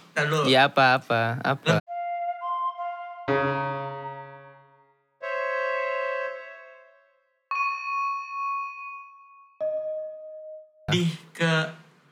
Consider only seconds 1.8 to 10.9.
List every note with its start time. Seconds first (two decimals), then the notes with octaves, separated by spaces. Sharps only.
1.88 F5
2.41 C6
2.77 F5
3.28 C#3 A#5
5.22 C5 C#5 E5
7.51 C#6 D#7
9.61 D#5